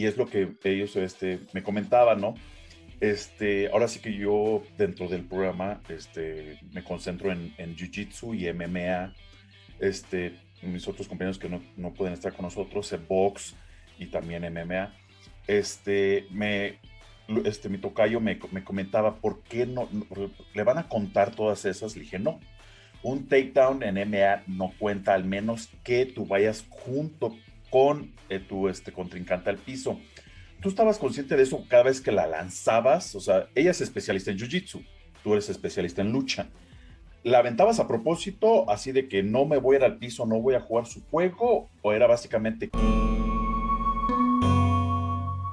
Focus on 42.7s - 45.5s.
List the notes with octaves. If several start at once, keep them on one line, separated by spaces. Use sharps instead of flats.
E1 A#1 A2 C#6
B3
F#2 C#3 B3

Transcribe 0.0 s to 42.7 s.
es lo que ellos este, me comentaban, ¿no? Este, ahora sí que yo dentro del programa este, me concentro en, en Jiu-Jitsu y MMA. Este, mis otros compañeros que no, no pueden estar con nosotros, en box y también MMA, este, me, este, mi tocayo me, me comentaba, ¿por qué no, le van a contar todas esas? Le dije, no, un takedown en MMA no cuenta al menos que tú vayas junto con eh, tu este, contrincante al piso. ¿Tú estabas consciente de eso cada vez que la lanzabas? O sea, ella es especialista en Jiu-Jitsu, tú eres especialista en lucha. ¿La aventabas a propósito, así de que no me voy a ir al piso, no voy a jugar su juego? ¿O era básicamente